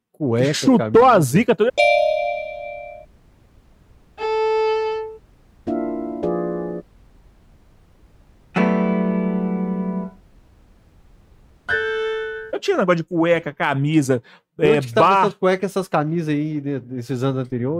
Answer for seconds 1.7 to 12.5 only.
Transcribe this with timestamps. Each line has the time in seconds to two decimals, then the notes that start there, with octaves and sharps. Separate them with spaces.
1.78 D5 D#5 F5 D7
4.19 A4
5.67 A#3 D4 E4 F4 E5 F5
6.23 F3 F4 G#4 B4 D5
8.56 F#3 G3 A3 B3 E4
11.69 A4 F#6 G6 A6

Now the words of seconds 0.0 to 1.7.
cueca, chutou camisa. a zica toda.